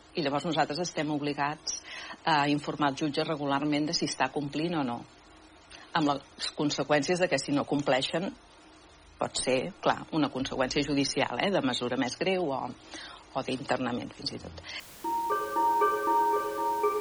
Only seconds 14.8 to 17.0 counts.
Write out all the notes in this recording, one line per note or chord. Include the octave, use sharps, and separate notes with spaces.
E4
G#4 C#5
E4
G#4 C#5
E4
G#4 C#5
E4
G#4